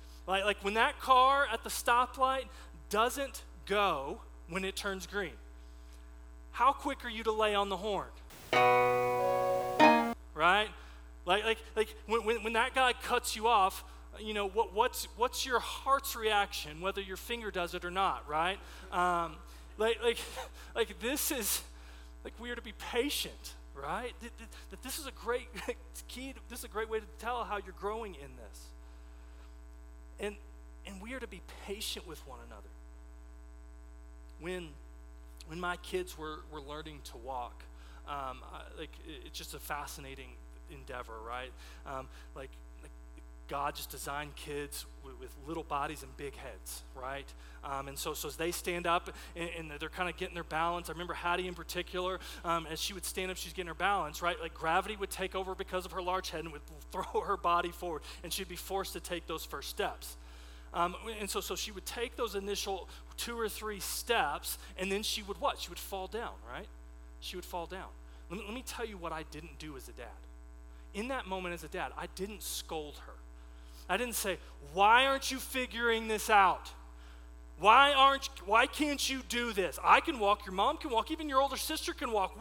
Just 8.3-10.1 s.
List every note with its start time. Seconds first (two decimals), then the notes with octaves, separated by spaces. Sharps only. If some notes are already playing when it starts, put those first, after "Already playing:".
8.53 B2 B3
9.21 C#5
9.80 A#3 D#4 G#5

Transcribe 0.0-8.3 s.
Like, like when that car at the stoplight doesn't go, when it turns green? How quick are you to lay on the horn,